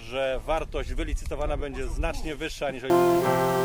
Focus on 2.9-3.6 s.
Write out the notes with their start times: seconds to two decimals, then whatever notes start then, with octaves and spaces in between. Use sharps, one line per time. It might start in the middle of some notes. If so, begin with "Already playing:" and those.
Already playing: C3 F3 C4 F4
3.23 C3 F3 C4 G4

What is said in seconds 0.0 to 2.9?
że wartość wylicytowana będzie znacznie wyższa niż